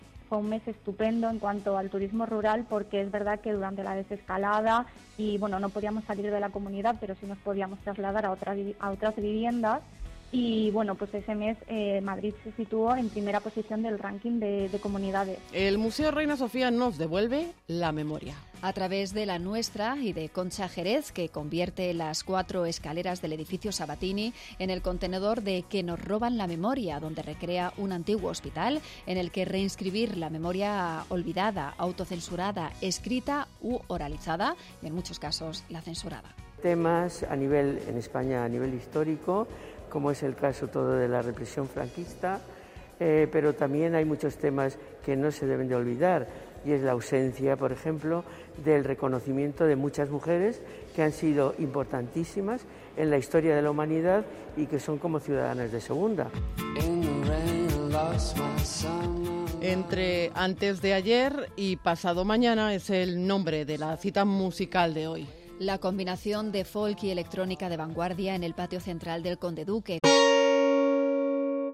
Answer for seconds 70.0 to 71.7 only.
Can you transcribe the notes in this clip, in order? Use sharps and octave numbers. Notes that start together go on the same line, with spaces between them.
C#4 A#4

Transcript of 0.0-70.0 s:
fue un mes estupendo en cuanto al turismo rural porque es verdad que durante la desescalada y bueno, no podíamos salir de la comunidad, pero sí nos podíamos trasladar a otras, a otras viviendas y bueno, pues ese mes eh, Madrid se situó en primera posición del ranking de, de, comunidades. El Museo Reina Sofía nos devuelve la memoria. A través de la nuestra y de Concha Jerez, que convierte las cuatro escaleras del edificio Sabatini en el contenedor de que nos roban la memoria, donde recrea un antiguo hospital en el que reinscribir la memoria olvidada, autocensurada, escrita u oralizada, y en muchos casos la censurada. Temas a nivel, en España a nivel histórico, como es el caso todo de la represión franquista, eh, pero también hay muchos temas que no se deben de olvidar y es la ausencia, por ejemplo, del reconocimiento de muchas mujeres que han sido importantísimas en la historia de la humanidad y que son como ciudadanas de segunda. Entre antes de ayer y pasado mañana es el nombre de la cita musical de hoy. La combinación de folk y electrónica de vanguardia en el patio central del Conde Duque,